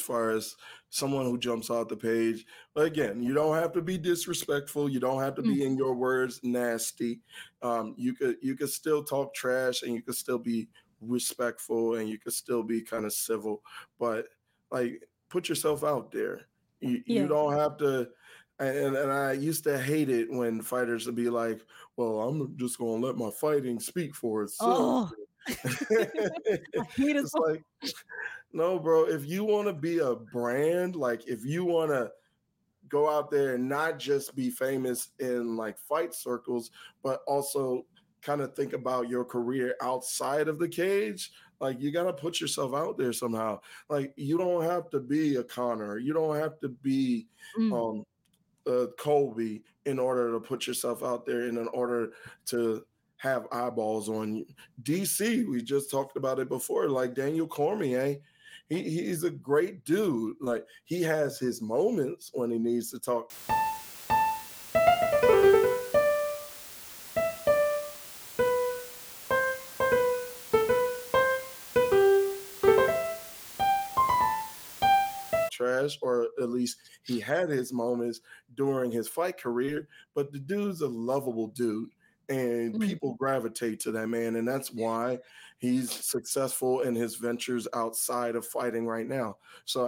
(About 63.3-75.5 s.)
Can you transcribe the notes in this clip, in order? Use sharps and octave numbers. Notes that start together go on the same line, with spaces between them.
A5
A5
E5
F5
E5
D5
B4
A4
G4
G4
A4
B4
D5
E5
D5
B4
C5
C5
B4
A4
B4
C5
B4
G4
G4
A4
C5
E5
G5
C6
B5
A5
G5
E5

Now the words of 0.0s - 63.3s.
far as someone who jumps off the page. But again, you don't have to be disrespectful. You don't have to be mm. in your words nasty. Um, you could you could still talk trash, and you could still be respectful, and you could still be kind of civil. But like, put yourself out there. You, yeah. you don't have to and, and I used to hate it when fighters would be like, "Well, I'm just going to let my fighting speak for itself." Oh. it's like, no, bro. If you want to be a brand, like if you want to go out there and not just be famous in like fight circles, but also kind of think about your career outside of the cage, like you got to put yourself out there somehow. Like you don't have to be a Conor, you don't have to be mm. um, uh, Colby in order to put yourself out there and in order to have eyeballs on you. DC, we just talked about it before, like Daniel Cormier. He, he's a great dude. Like he has his moments when he needs to talk